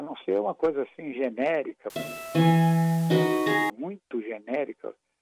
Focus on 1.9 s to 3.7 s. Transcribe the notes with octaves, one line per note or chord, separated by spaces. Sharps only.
E5
E3 G#5
D#4 F#4 B4
G#4 A#5